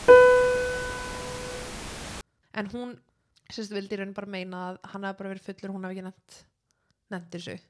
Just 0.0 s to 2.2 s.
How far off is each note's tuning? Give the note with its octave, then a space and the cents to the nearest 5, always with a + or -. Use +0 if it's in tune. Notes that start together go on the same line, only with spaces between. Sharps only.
B4 +15